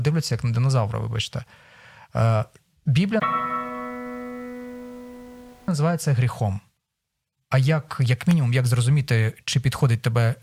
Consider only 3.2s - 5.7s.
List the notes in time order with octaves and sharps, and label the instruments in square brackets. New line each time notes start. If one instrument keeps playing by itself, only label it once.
[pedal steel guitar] B3 D#5 C#6 E6